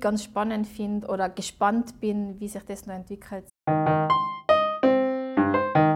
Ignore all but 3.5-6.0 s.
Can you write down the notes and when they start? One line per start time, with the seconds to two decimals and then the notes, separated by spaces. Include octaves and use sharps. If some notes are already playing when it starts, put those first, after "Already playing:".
3.67 D#3
3.86 D#3
4.10 C6
4.49 D#5
4.83 C4
5.37 G2
5.54 C5
5.75 D#3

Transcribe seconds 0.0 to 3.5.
ganz spannend finde oder gespannt bin, wie sich das noch entwickelt,